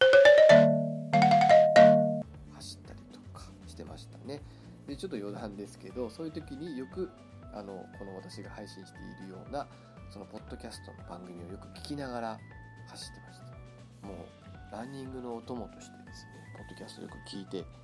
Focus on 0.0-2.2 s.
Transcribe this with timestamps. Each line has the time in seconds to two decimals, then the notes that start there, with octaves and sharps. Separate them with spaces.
0.01 C5
0.13 C#5
0.25 D5
0.38 D#5
0.49 D#3 G3 A#3 D5 E5
1.13 D#3 G3 A#3 F5
1.22 F#5
1.31 F5
1.41 F#5
1.50 D#5 F5
1.76 D#3 G3 A#3 D#5 F5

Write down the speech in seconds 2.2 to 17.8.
走ったりとかしてましたね。でちょっと余談ですけどそういう時によくあのこの私が配信しているようなそのポッドキャストの番組をよく聞きながら走ってましたもうランニングのお供としてですねポッドキャストよく聞いて